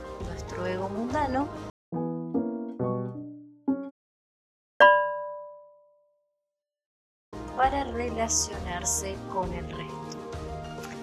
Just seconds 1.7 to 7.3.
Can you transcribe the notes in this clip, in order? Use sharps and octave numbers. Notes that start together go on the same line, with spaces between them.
E3 B3 G#5
A#3 B3 C#4 E4
B2 G3 C#6
D4
C#4
D5 B5 C6